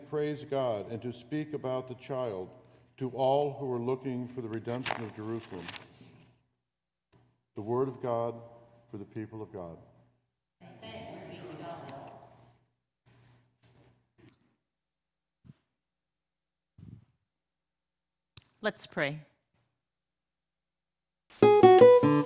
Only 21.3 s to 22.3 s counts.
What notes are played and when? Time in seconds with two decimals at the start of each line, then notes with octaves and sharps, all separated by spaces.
21.42 G#4
21.63 F#4
21.81 B4
22.03 D3